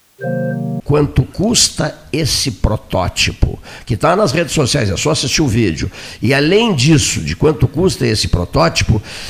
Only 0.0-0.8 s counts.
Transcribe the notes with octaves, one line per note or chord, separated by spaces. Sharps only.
C3 D#3 F#3 A#3 C5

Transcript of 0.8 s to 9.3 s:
Quanto custa esse protótipo? Que está nas redes sociais, é só assistir o vídeo. E além disso, de quanto custa esse protótipo,